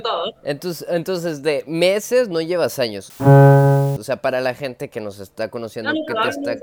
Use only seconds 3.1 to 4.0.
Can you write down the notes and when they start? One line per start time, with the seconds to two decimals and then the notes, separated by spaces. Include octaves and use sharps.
3.22 C#3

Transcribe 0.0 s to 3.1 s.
Entonces, entonces, de meses no llevas años.